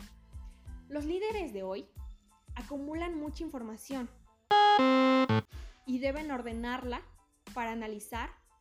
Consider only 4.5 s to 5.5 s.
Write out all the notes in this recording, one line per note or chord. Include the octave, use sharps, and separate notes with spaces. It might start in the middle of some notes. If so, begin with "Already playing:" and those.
G#4
C4
A2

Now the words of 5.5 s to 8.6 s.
y deben ordenarla para analizar